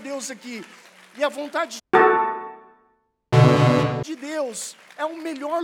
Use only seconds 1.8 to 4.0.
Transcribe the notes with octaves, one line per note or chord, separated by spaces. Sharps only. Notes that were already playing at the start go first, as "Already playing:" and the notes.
F#4 A4
B2 D3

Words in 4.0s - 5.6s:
de Deus é o melhor